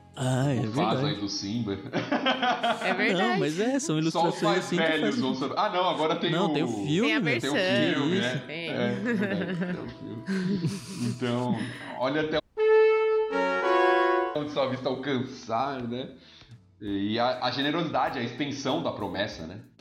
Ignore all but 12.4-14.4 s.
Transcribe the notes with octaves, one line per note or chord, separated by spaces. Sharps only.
A4
F#3 C#4 A#4
F4 F#4 A4 B4 C#5